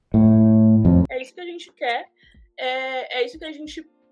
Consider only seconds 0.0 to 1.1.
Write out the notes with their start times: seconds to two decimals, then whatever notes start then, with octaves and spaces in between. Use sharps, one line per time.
0.14 A2
0.85 F2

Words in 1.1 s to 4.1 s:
É isso que a gente quer, é, é isso que a gente